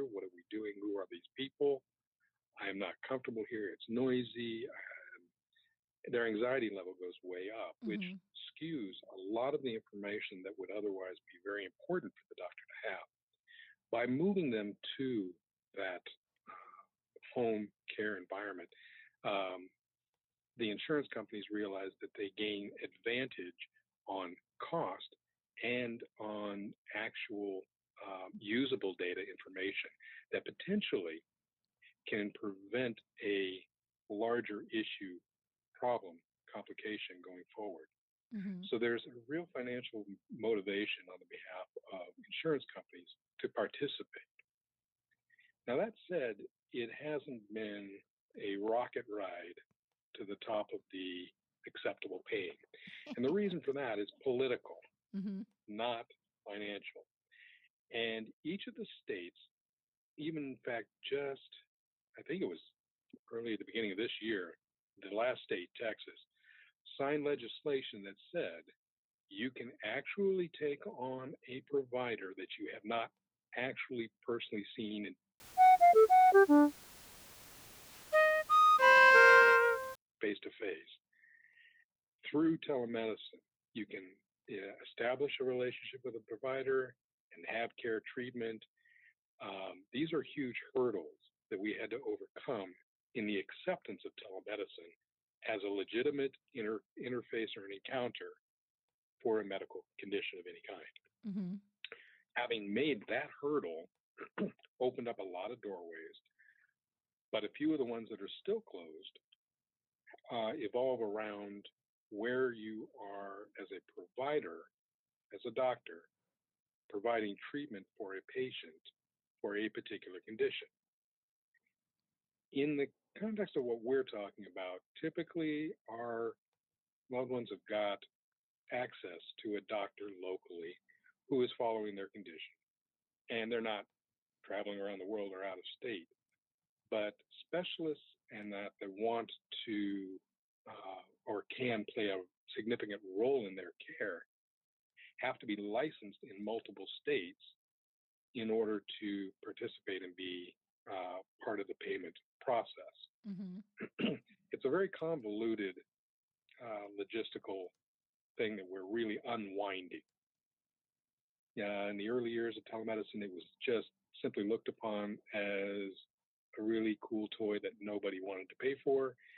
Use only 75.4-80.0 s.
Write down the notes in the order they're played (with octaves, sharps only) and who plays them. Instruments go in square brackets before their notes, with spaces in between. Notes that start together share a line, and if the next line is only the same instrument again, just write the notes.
[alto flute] F#5
F5
A4
F#5
G4
D4
[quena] D#5
D#6
[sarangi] C5 [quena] B5
[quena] A#4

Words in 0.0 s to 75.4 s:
What are we doing? Who are these people? I am not comfortable here. It's noisy. their anxiety level goes way up, mm-hmm. which skews a lot of the information that would otherwise be very important for the doctor to have. By moving them to that uh, home care environment, um, the insurance companies realize that they gain advantage on cost and on actual um, usable data information that potentially can prevent a larger issue problem complication going forward. Mm-hmm. So there's a real financial motivation on the behalf of insurance companies to participate. Now, that said, it hasn't been a rocket ride to the top of the acceptable paying. And the reason for that is political, mm-hmm. not financial. And each of the states, even in fact, just I think it was early at the beginning of this year, the last state, Texas, signed legislation that said you can actually take on a provider that you have not actually personally seen